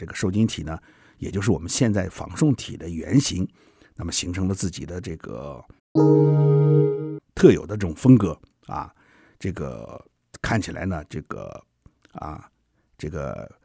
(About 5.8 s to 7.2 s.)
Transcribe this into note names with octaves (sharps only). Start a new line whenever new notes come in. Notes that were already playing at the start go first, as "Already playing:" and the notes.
D3 D#4 G#4 A#4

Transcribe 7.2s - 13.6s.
特有的这种风格啊。这个看起来呢，这个啊，这个